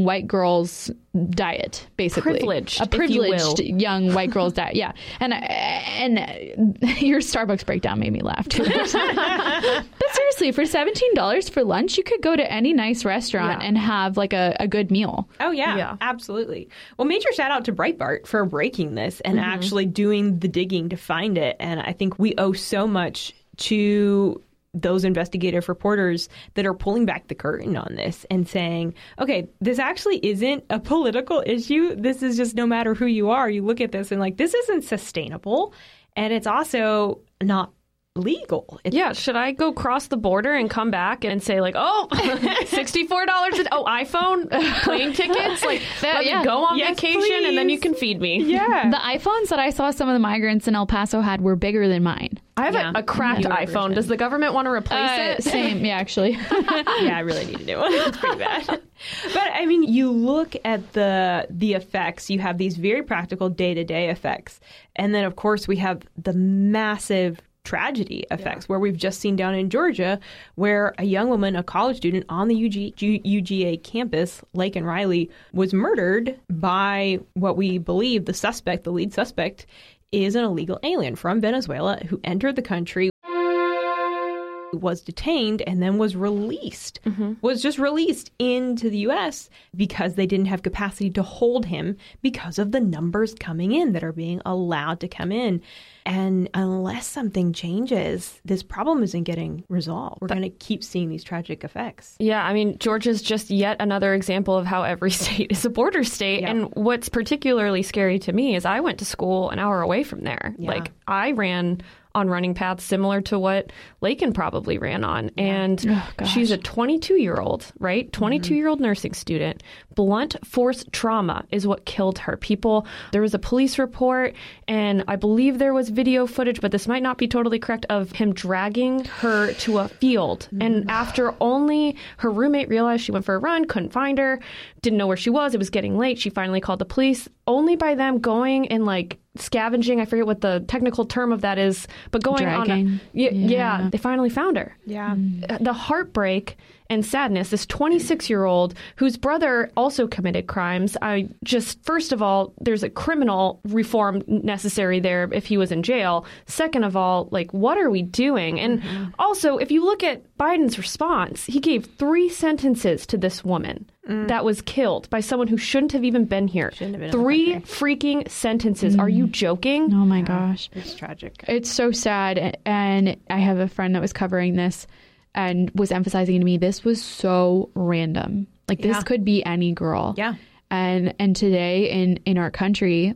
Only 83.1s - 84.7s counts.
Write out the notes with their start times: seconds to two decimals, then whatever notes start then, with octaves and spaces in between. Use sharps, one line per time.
83.27 F4 C5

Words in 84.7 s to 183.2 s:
was detained, and then was released. Mm-hmm. Was just released into the U.S. because they didn't have capacity to hold him because of the numbers coming in that are being allowed to come in. And unless something changes, this problem isn't getting resolved. We're going to keep seeing these tragic effects. Yeah, I mean, Georgia's just yet another example of how every state is a border state. Yeah. And what's particularly scary to me is I went to school an hour away from there. Yeah. Like, I ran on running paths similar to what Laken probably ran on. And Oh, she's a 22 year old, right? 22 year old nursing student. Blunt force trauma is what killed her. People, there was a police report, and I believe there was video footage, but this might not be totally correct, of him dragging her to a field. And mm. after only her roommate realized she went for a run, couldn't find her, didn't know where she was, it was getting late, she finally called the police. Only by them going and like scavenging, I forget what the technical term of that is, but going on Dragging. a, yeah, yeah, Yeah. they finally found her Yeah. Uh, the heartbreak and sadness. This 26 year old whose brother also committed crimes. I just, first of all, there's a criminal reform necessary there if he was in jail. Second of all, like, what are we doing? And Mm-hmm. also, if you look at Biden's response, he gave three sentences to this woman that was killed by someone who shouldn't have even been here. Mm. Shouldn't have been three freaking sentences. Are you joking? Oh my gosh. It's tragic. It's so sad. And I have a friend that was covering this and was emphasizing to me this was so random. Like this Yeah. could be any girl. Yeah. And and today in in our country